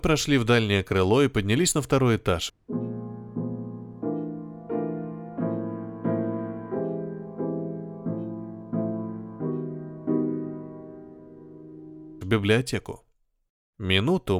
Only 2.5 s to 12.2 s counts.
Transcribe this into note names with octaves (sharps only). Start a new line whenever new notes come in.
A#2 F3 G#3 B3
A#2 F3 G#3 B3
E3 A3 D4 F4 A#4
E3 A3 D4 F4 A#4
A2 F3 A#3 C#4 E4
A2 F3 A#3 C#4 E4
E3 G#3 C4 E4 G4
E3 G#3 C4 E4 G4
A2 F3 A3 C#4 E4
A2 F3 A3 C#4 E4
D#3 G3 B3 D#4 F#4
D#3 G3 B3 D#4 F#4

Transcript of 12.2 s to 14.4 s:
в библиотеку. Минуту